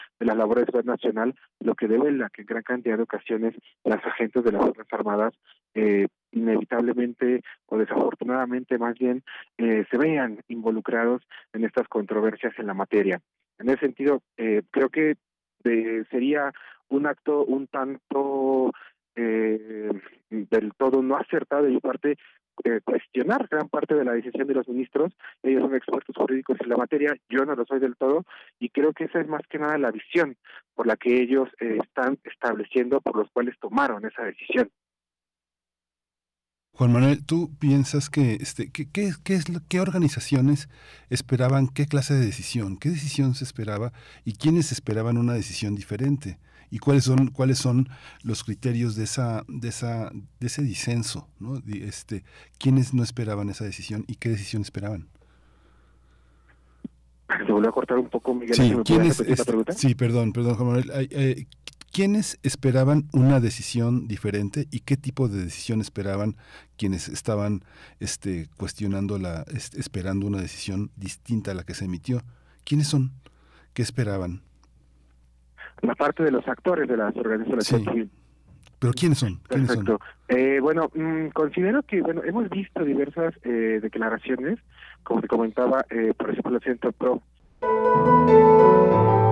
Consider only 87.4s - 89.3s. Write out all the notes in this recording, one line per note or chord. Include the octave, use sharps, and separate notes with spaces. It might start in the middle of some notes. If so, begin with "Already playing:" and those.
A3 B4 B5
B4 B5
E2
B4 B5
A3 A4 A5
F#3 B4 B5
A2 A4 A5
G4 G5